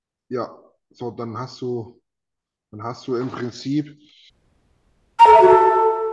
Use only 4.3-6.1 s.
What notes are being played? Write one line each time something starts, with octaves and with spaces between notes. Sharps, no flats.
A#5
A4
E5
F#4
A4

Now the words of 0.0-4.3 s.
Ja, so, dann hast du, dann hast du im Prinzip